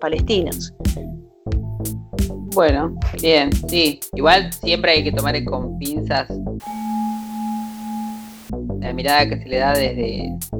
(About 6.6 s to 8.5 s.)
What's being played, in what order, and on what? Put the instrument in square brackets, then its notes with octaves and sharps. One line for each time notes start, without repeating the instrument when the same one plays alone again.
[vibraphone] A3 G#5